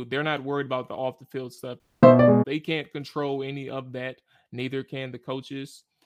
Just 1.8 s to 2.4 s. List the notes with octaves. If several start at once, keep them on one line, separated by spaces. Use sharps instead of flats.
B2 C5 E5
D5
G#3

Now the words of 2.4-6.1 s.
They can't control any of that. Neither can the coaches